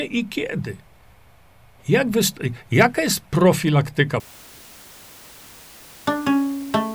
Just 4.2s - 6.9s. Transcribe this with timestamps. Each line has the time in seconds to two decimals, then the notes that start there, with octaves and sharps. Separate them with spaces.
6.07 D4
6.26 C#4
6.74 A3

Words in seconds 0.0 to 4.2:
i kiedy? Jak jaka jest profilaktyka,